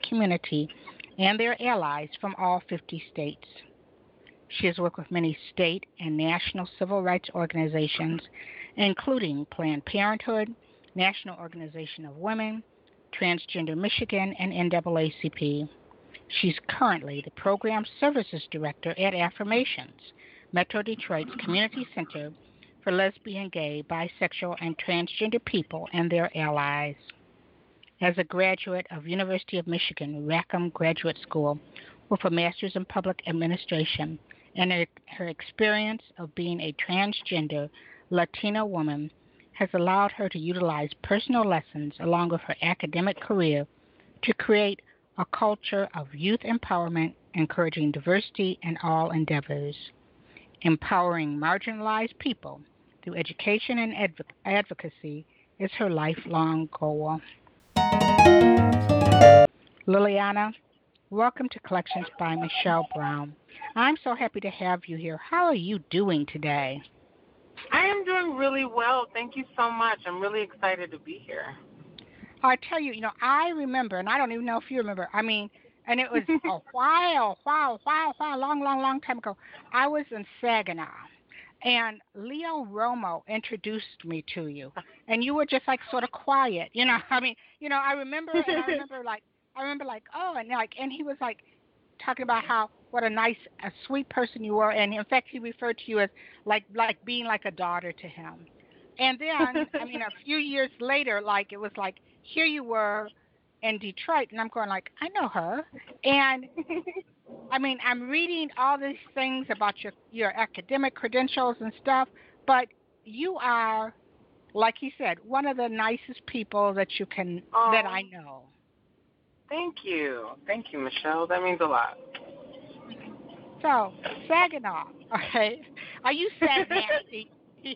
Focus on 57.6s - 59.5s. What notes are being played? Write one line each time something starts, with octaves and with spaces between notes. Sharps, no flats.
G#3 F#5 A#5
G#3
F#5 A#5
G#3
G#5
F4 D#5 F#5
A#3
G#2
G#2
D4
G#2 G#5
F#5
D3 D5 F5